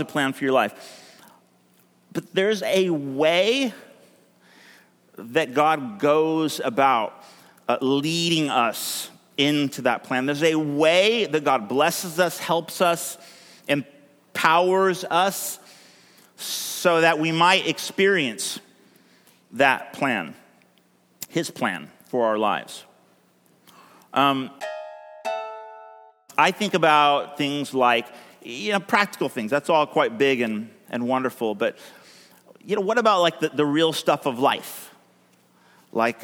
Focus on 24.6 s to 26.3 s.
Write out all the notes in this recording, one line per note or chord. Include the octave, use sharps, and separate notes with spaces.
D#5 F5 G#5 A5
A4 E5 F#5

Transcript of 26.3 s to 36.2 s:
I think about things like, you know, practical things. That's all quite big and, and wonderful. But, you know, what about like the, the real stuff of life? Like